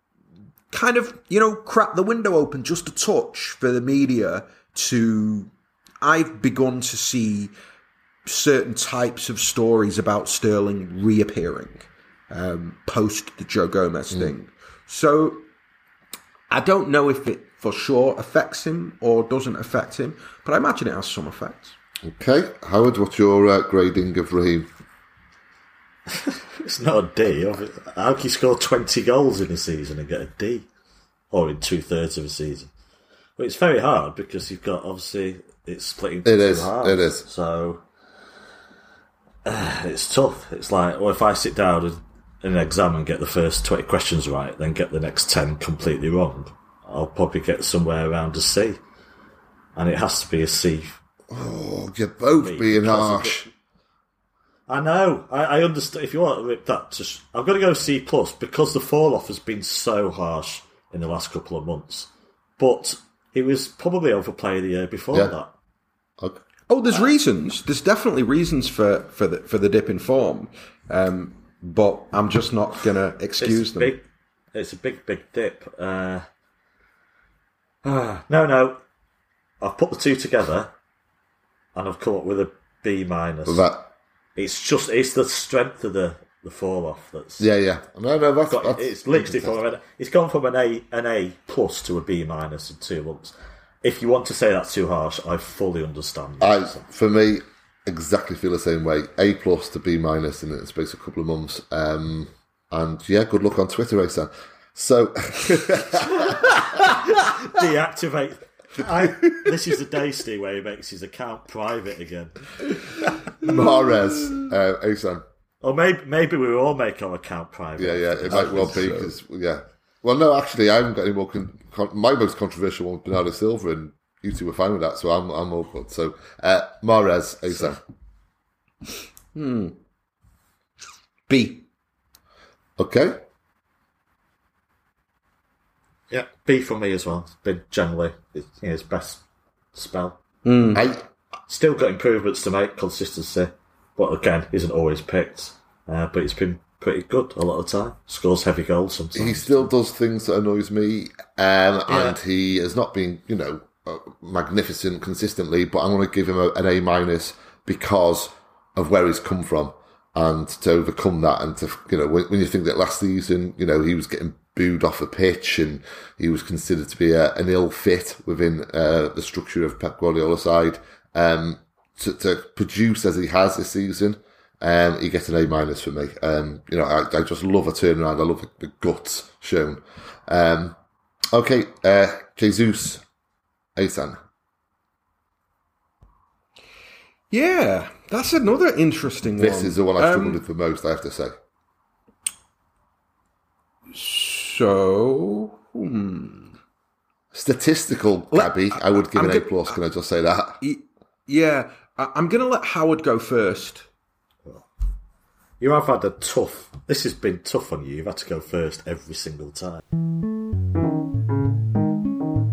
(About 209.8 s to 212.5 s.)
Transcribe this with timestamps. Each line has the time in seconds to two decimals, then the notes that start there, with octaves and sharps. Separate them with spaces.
209.92 E3
210.23 A3
210.52 F#2
210.75 E3
210.83 D#3 C#4
211.14 A2
211.29 C#3
211.45 A2
211.75 D#3 G#3
212.05 C#4
212.20 D#3
212.36 A2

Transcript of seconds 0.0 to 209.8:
kind of, you know, cracked the window open just a touch for the media to. I've begun to see certain types of stories about Sterling reappearing um, post the Joe Gomez thing. So I don't know if it for sure affects him or doesn't affect him, but I imagine it has some effect. Okay, Howard, what's your uh, grading of Raheem? It's not a D. obvi- How can you score 20 goals in a season and get a D? Or in two thirds of a season? Well, it's very hard because you've got, obviously, it's split into it is, halves. It is. So, uh, it's tough. It's like, well, if I sit down and, in an exam and get the first 20 questions right, then get the next 10 completely wrong, I'll probably get somewhere around a C. And it has to be a C Oh, you're both Me, being harsh. I know. I, I understand. If you want to rip that, just I've got to go C plus because the fall off has been so harsh in the last couple of months. But he was probably over player the year before Yeah. that. Okay. Oh, there's reasons. There's definitely reasons for for the for the dip in form, um, but I'm just not gonna excuse it's them. Big, it's a big, big dip. Uh, ah, no, no. I've put the two together, and I've come up with a B minus. That, It's just it's the strength of the the fall off that's yeah, yeah. No, no, that's, got, that's it's literally from an, it's gone from an A an A plus to a B minus in two months. If you want to say that's too harsh, I fully understand. I, for me, exactly feel the same way. A plus to B minus in the space of a couple of months. Um, and yeah, good luck on Twitter, Asan. So, Deactivate. I, this is the day, Steve, where he makes his account private again. Mahrez, uh, Asan. Or maybe maybe we all make our account private. Yeah, yeah, it might well be because yeah. Well, no, actually, I haven't got any more. Con- con- my most controversial one, Bernardo Silva, and you two were fine with that, so I'm I'm all good. So, uh, Mahrez, Asan. B. Okay, Yeah, B for me as well. It's been generally you know, his best spell. I Still got improvements to make, consistency. But again, isn't always picked. Uh, but it's been pretty good a lot of the time. Scores heavy goals sometimes. he still does things that annoys me, um, Yeah. and he has not been, you know, uh, magnificent consistently. But I'm going to give him a, an A minus because of where he's come from, and to overcome that, and to you know, when, when you think that last season, you know, he was getting booed off the pitch, and he was considered to be a, an ill fit within uh, the structure of Pep Guardiola's side. Um, to, to produce as he has this season, um, he gets an A minus for me. Um, you know, I, I just love a turnaround. I love the, the guts shown. Um, okay, uh, Jesus, Asan. Yeah, that's another interesting This one. is the one I struggled Um, with the most, I have to say. So, hmm. Statistical, Gabby, I would give I'm an A plus. Can I just say that? Yeah, I'm going to let Howard go first. You have had a tough. This has been tough on you. You've had to go first every single time.